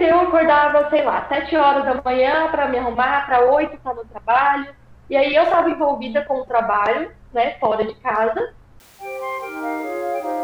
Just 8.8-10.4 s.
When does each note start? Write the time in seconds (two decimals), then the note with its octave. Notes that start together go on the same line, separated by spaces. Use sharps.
9.00 G4 C5 G5
9.20 C6
9.40 D#4 G4 A#4 G5
9.61 F5
9.81 F4 G#4 C#5
10.13 G5
10.21 D#4 G4 C5 F5